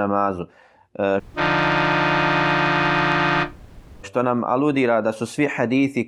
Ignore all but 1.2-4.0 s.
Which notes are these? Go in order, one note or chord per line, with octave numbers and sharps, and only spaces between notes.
D3 F3 D#4